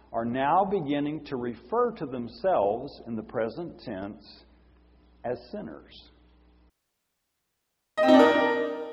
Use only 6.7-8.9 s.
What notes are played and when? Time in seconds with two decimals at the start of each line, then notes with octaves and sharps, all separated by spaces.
7.97 D#5
8.03 C4
8.08 D#4
8.14 D4
8.19 A#4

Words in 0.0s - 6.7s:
are now beginning to refer to themselves in the present tense as sinners.